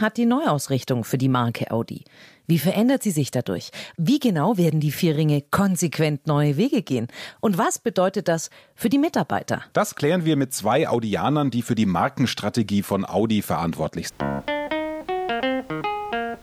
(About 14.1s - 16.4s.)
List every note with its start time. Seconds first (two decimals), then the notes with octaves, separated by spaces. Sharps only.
14.20 C#2
14.48 D4
14.71 D#4
15.09 F#4
15.29 A#3
15.43 C4
15.70 D#3
15.84 G#4
16.13 A#3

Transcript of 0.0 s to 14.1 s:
hat die Neuausrichtung für die Marke Audi? Wie verändert sie sich dadurch? Wie genau werden die vier Ringe konsequent neue Wege gehen? Und was bedeutet das für die Mitarbeiter? Das klären wir mit zwei Audianern, die für die Markenstrategie von Audi verantwortlich